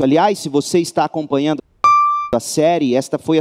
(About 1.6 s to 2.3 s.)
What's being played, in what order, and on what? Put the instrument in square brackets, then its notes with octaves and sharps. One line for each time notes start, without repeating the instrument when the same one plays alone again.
[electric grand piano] D6